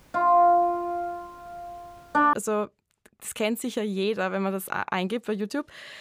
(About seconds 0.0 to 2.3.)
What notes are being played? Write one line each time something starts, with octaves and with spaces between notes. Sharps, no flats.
F4
D4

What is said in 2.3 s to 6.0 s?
Also das kennt sicher jeder, wenn man das eingibt bei YouTube,